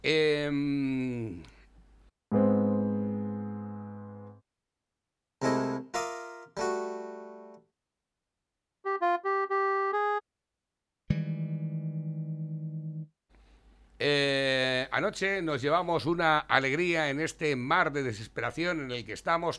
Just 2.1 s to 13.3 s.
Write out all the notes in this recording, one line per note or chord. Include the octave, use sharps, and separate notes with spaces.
G#2 G#3 B3 C4
C2 C3 G#3 A3 E4 D#5
F4 A#4 E5 F5 D6 D#6
G3 A3 F#4
G4
F4
G4
G4
G#4
D#3 E3 G3 G#3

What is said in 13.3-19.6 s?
eh, anoche nos llevamos una alegría en este mar de desesperación en el que estamos,